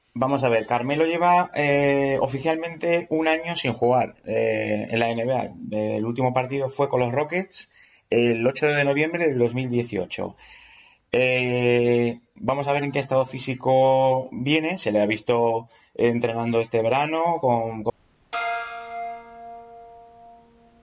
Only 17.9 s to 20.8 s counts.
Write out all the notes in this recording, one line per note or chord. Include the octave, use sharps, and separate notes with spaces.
A#3 F5 D#6 F6